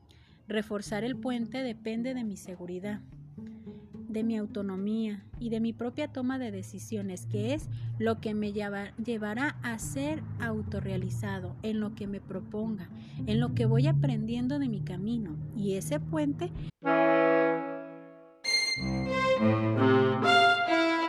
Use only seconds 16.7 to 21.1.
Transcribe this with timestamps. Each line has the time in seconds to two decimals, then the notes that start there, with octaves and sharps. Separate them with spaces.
16.85 E3 C#4
18.46 C7
18.81 C2
19.10 C5
19.42 A2
19.78 C3
20.24 F5
20.68 E4